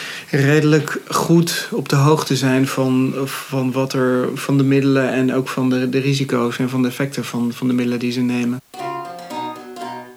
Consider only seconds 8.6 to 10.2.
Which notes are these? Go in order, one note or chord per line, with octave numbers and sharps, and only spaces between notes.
F#4
C#3 F4
F3
C#4
B2 D#4
F#3
F4
B2 D#4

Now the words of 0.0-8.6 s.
redelijk goed op de hoogte zijn van, van, wat er, van de middelen en ook van de, de risico's en van de effecten van, van de middelen die ze nemen.